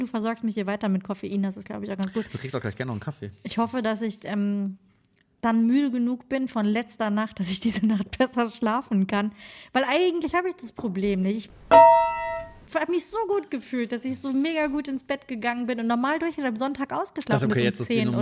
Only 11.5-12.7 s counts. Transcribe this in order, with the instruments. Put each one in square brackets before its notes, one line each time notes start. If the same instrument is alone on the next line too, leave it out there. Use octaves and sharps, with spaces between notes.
[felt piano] E5 A#5